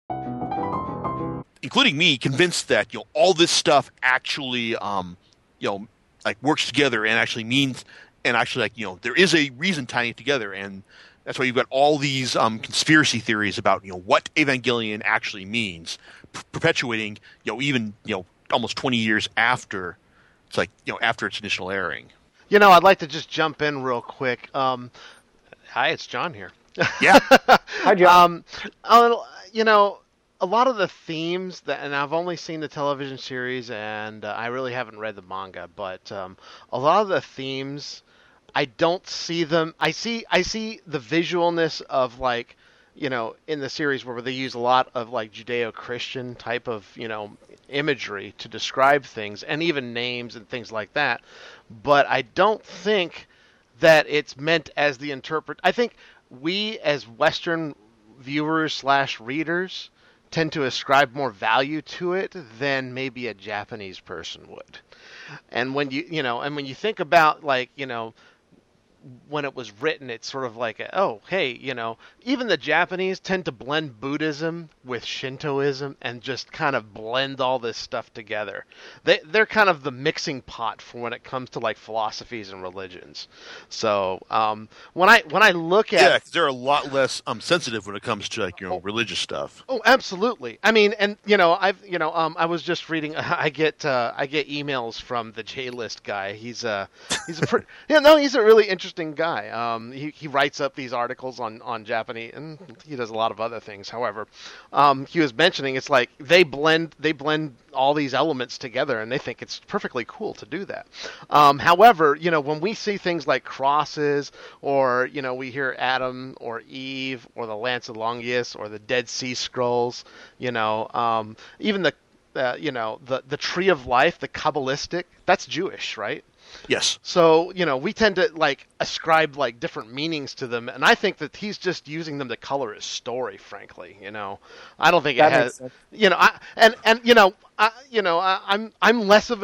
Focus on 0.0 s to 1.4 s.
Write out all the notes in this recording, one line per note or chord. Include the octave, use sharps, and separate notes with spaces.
C2 F#5
B2
A1 F#5
G5
G2 E3
B5
E1 C6
E2 B2
C2 C6
C3 E3